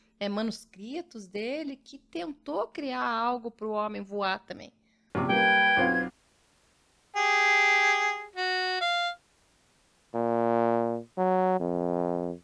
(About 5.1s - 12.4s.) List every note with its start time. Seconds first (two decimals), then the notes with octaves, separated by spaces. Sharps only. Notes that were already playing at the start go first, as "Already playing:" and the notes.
5.15 A#1 C3 D6
5.29 G3 A#3 B4 G5 G#6
5.77 B1 C4 F4
7.16 G4 G#4
8.36 F#4
8.81 F5
10.14 A#2
11.18 F#3
11.60 F2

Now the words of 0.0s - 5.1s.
é, manuscritos dele que tentou criar algo para o homem voar também,